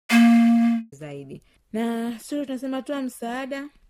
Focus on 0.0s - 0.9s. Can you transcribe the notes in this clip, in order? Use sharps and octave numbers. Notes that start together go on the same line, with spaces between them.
A#3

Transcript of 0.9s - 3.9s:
zaidi. Na sio tunasema toa msaada